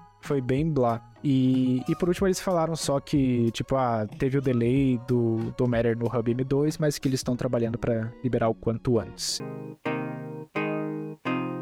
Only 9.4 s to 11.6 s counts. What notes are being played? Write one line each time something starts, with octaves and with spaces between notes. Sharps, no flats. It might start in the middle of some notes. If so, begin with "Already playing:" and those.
Already playing: C3 D#3 G#3 D#4
C3 D#3 A#3 D#4
D#3 G#3 D#4
C3 F3 C4 D#4